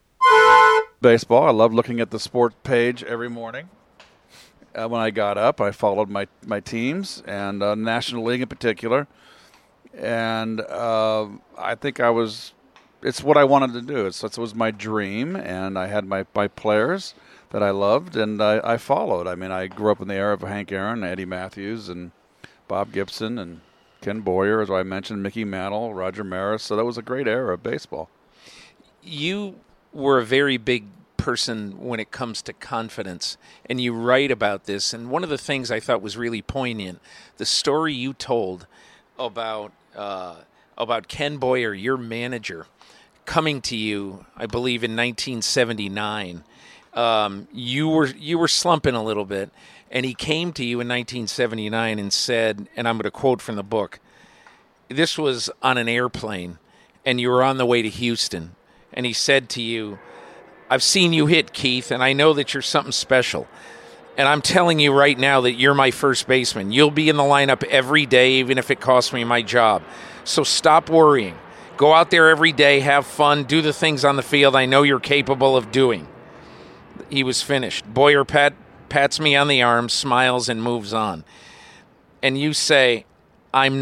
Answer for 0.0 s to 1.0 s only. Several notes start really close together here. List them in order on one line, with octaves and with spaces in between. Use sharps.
C6 B4 A4